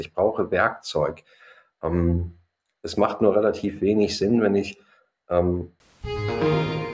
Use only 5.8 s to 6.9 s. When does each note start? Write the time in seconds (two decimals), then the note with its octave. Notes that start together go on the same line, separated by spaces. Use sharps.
6.04 A#2 G#4
6.16 G#2
6.28 A#2
6.41 D#3 F4 A#4
6.53 C3
6.66 A#2